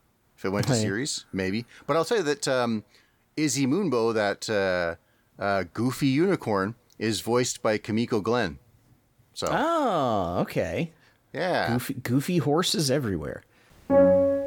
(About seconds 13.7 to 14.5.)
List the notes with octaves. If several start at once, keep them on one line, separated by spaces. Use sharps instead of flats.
F#2 C#4 C#5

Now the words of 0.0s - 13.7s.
if it went to series, maybe. But I'll tell you that um, Izzy Moonbow, that uh, uh, goofy unicorn, is voiced by Kimiko Glenn. So Oh, okay. yeah, Goofy, goofy horses everywhere.